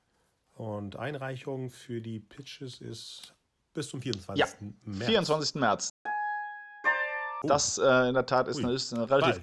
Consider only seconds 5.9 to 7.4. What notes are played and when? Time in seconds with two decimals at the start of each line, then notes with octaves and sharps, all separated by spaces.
6.05 G#5
6.84 C5 D5 A5 A#5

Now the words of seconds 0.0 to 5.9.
Und Einreichung für die Pitches ist bis zum 24. Ja, März. 24. März.